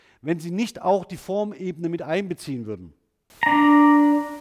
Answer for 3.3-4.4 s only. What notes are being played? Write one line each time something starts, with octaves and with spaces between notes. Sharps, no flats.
D4 A#5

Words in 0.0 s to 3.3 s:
wenn Sie nicht auch die Formebene mit einbeziehen würden.